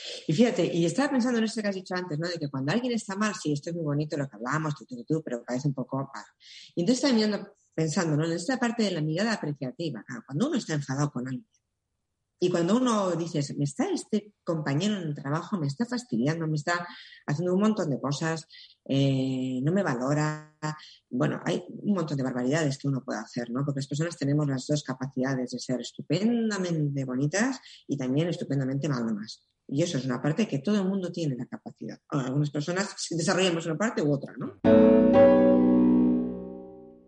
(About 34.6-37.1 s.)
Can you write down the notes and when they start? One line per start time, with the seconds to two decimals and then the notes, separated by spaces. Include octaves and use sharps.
34.65 B1 F#3 A3
35.13 G4 B4 C#5